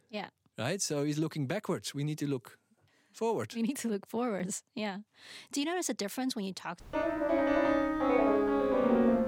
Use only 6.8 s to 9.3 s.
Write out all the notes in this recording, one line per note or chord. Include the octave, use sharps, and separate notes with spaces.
D4 D#4
E4
D#4
E4
D4
C#4 E4
D#4
D4
E4
D#4
C4 C#4
B3
A3 C#4
G#3
C#4
C4
G3 B3
A#3
F#3
A#3
F3 A3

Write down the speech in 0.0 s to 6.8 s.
Yeah. Right. So he's looking backwards. We need to look forward. We need to look forwards. Yeah. Do you notice a difference when you talk